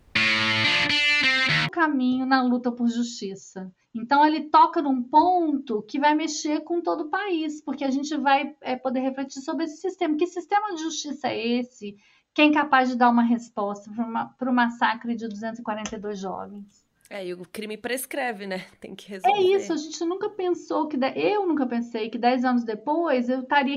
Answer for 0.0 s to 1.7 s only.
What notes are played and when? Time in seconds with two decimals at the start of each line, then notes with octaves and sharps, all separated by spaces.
0.17 A2
0.65 F3 D4
0.90 D4
1.23 C4
1.49 D#2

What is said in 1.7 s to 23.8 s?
caminho na luta por justiça. Então, ele toca num ponto que vai mexer com todo o país, porque a gente vai é, poder refletir sobre esse sistema. Que sistema de justiça é esse? Quem é capaz de dar uma resposta para o massacre de 242 jovens? É, e o crime prescreve, né? Tem que resolver. É isso, a gente nunca pensou que. Eu nunca pensei que 10 anos depois eu estaria